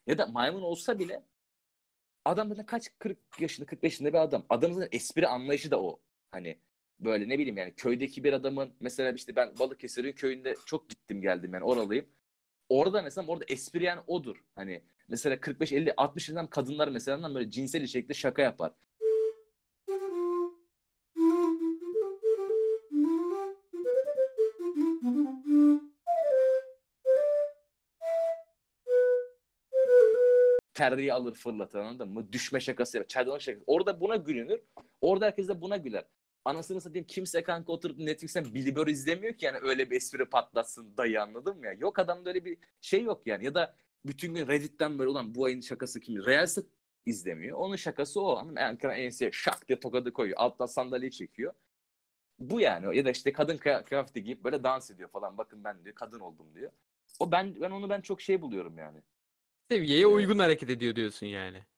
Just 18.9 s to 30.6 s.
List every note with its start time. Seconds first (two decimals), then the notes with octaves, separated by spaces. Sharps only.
19.02 A4
19.88 G4
19.99 G4
20.10 F4
21.17 E4
21.30 F4
21.43 E4
21.59 E4
21.81 F4
21.94 A4
22.02 G4
22.23 A4
22.36 G4
22.49 A4
22.91 D4
23.04 E4
23.17 F4
23.31 G4
23.73 F4
23.85 B4
23.95 C5
24.05 D5
24.16 C5
24.38 A4
24.59 F4
24.75 D4
24.81 E4
25.02 B3
25.14 D4
25.23 C4
25.45 D4
26.07 F5
26.15 E5
26.23 D5
26.31 C5
27.06 C5
27.17 D5
28.02 E5
28.88 B4
29.73 C5
29.87 B4
30.01 A4
30.14 B4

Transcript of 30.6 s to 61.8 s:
Terliği alır fırlatır anladın mı? Düşme şakası yapar. Çaydanlık şakası. Orada buna gülünür. Orada herkes de buna güler. Anasını satayım kimse kanka oturup Netflix'ten Billy Burr izlemiyor ki yani öyle bir espri patlatsın dayı anladın mı ya? Yok adamda öyle bir şey yok yani. Ya da bütün gün Reddit'ten böyle ulan bu ayın şakası kim? Reels'i izlemiyor. Onun şakası o. Yani enseye şak diye tokadı koyuyor. Alttan sandalyeyi çekiyor. Bu yani. Ya da işte kadın kıya- kıyafeti giyip böyle dans ediyor falan. Bakın ben diyor kadın oldum diyor. O ben ben onu ben çok şey buluyorum yani. Seviyeye uygun hareket ediyor diyorsun yani.